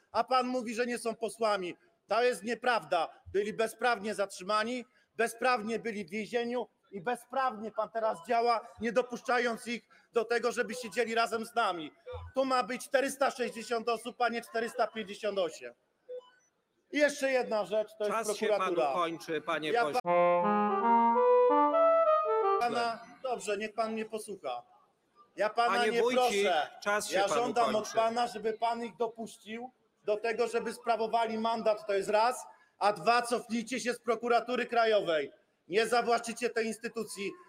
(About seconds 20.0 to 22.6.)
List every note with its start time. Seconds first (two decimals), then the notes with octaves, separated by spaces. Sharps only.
20.06 F3
20.43 G#3
20.70 G4
20.82 A#3
21.16 B4
21.50 D4
21.73 E5
22.06 D#5
22.27 A4
22.43 G4